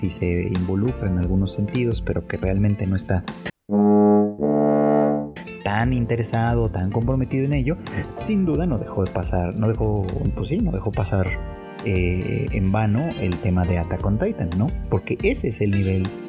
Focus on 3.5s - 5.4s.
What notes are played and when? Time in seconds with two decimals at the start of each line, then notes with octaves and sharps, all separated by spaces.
3.70 G#2
4.40 D2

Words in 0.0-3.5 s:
y se involucra en algunos sentidos, pero que realmente no está